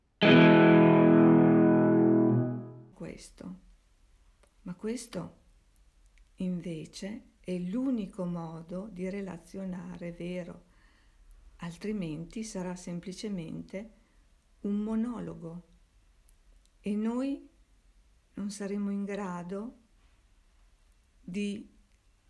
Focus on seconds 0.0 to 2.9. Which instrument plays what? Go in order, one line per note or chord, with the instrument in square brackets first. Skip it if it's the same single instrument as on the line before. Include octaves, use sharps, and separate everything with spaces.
[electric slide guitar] B2 E3 G#3